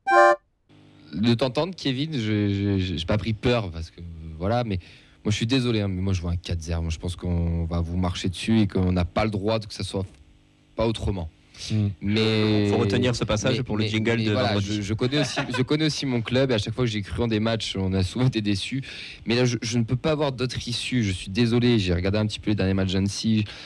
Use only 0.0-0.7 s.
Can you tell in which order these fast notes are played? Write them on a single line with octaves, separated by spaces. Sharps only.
G5 F4 D5